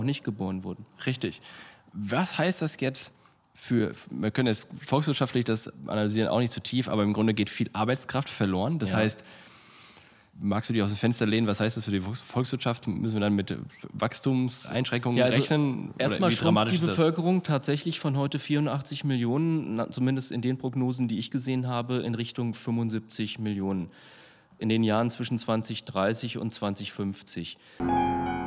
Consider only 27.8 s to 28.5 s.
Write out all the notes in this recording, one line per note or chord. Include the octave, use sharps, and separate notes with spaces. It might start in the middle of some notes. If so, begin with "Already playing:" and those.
Already playing: F#1 F2 C3 F3 F#5
G#5
G5
F#5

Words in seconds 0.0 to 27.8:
nicht geboren wurden. Richtig. Was heißt das jetzt für, wir können jetzt volkswirtschaftlich das analysieren, auch nicht zu tief, aber im Grunde geht viel Arbeitskraft verloren. Das ja. heißt, magst du dich aus dem Fenster lehnen? Was heißt das für die Volkswirtschaft? Müssen wir dann mit Wachstumseinschränkungen ja, also rechnen? Erstmal schrumpft die Bevölkerung tatsächlich von heute 84 Millionen, zumindest in den Prognosen, die ich gesehen habe, in Richtung 75 Millionen in den Jahren zwischen 2030 und 2050.